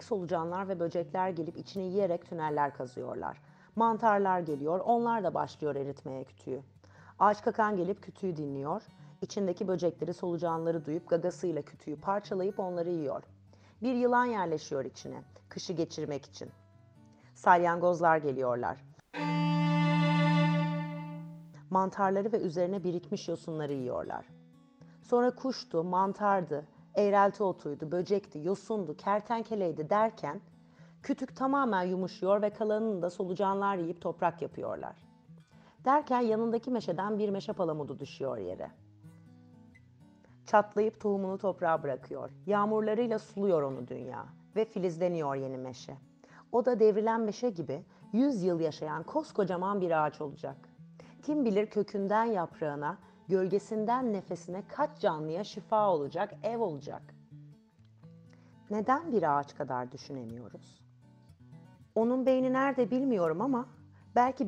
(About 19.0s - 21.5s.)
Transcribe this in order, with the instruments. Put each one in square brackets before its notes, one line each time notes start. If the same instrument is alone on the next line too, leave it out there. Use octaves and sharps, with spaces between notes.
[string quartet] E3 D4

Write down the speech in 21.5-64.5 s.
Mantarları ve üzerine birikmiş yosunları yiyorlar. Sonra kuştu, mantardı, eğrelti otuydu, böcekti, yosundu, kertenkeleydi derken kütük tamamen yumuşuyor ve kalanını da solucanlar yiyip toprak yapıyorlar. Derken yanındaki meşeden bir meşe palamudu düşüyor yere. Çatlayıp tohumunu toprağa bırakıyor. Yağmurlarıyla suluyor onu dünya ve filizleniyor yeni meşe. O da devrilen meşe gibi 100 yıl yaşayan koskocaman bir ağaç olacak. Kim bilir kökünden yaprağına, gölgesinden nefesine kaç canlıya şifa olacak, ev olacak. Neden bir ağaç kadar düşünemiyoruz? Onun beyni nerede bilmiyorum ama belki